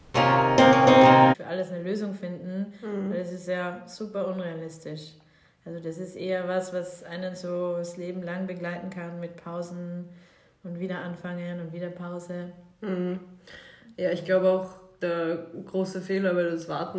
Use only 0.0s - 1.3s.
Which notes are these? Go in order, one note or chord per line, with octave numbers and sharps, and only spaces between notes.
C3 D#3 A#3 C#4 F4
C3 D#3 A#3 C4
C#4
C4 D#4
C3 D#3 A#3